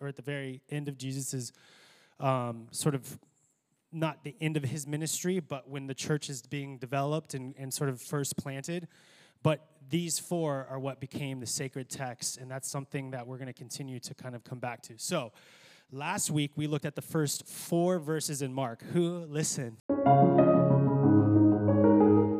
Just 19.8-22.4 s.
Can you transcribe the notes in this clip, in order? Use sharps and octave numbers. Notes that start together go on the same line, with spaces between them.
C#4
C#3 F5
F3
C#4 D#5
C#3
C#3
C#3
G#2
G#2
D#4
G#2
G#3 C#5
D#4 A#4
G#2 G#4
A#4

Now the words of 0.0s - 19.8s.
or at the very end of Jesus's um, sort of not the end of his ministry, but when the church is being developed and, and sort of first planted. But these four are what became the sacred texts, and that's something that we're going to continue to kind of come back to. So, last week we looked at the first four verses in Mark. Who listened